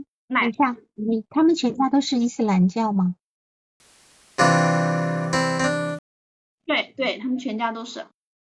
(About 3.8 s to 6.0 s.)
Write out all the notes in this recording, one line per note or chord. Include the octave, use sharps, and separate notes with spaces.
C3 E3 G3 D4 F4
C4 E4
C4
D4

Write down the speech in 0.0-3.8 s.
买下你他们全家都是伊斯兰教吗？